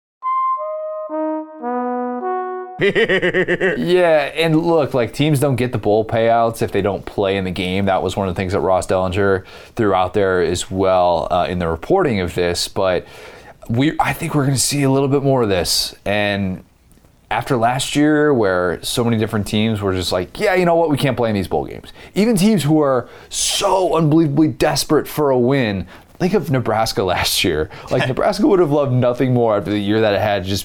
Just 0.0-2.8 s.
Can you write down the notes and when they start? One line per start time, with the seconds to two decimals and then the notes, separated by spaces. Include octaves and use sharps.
0.24 C6
0.59 D#5
1.09 D#4
1.63 B3
2.21 F#4